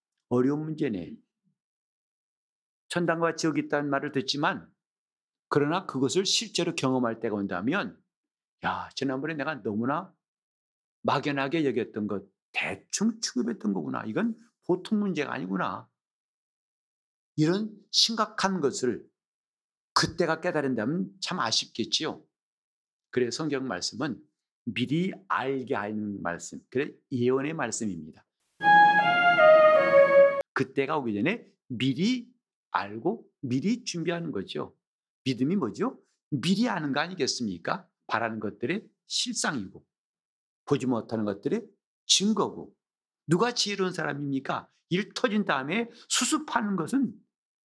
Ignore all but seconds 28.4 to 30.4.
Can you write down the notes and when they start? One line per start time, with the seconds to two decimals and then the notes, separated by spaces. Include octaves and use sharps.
28.63 G#5
29.02 F5
29.40 D#5
29.79 C#5